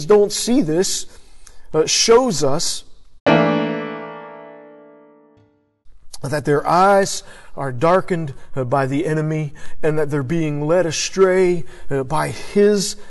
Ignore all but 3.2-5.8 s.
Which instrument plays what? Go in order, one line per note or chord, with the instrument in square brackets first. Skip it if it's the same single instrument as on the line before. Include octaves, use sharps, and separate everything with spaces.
[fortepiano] E3 A3 A#3 D4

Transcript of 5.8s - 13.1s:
that their eyes are darkened uh, by the enemy and that they're being led astray by his